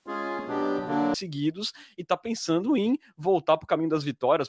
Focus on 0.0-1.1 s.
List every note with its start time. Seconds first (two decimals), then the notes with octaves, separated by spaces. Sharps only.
0.07 G#3 C#4 F4 G#4
0.46 B2 F#3 B3 D4 G4
0.86 D3 F#3 A#3 D4